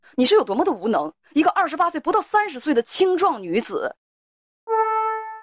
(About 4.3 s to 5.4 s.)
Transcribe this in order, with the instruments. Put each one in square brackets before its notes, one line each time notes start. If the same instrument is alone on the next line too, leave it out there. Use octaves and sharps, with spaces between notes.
[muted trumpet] A4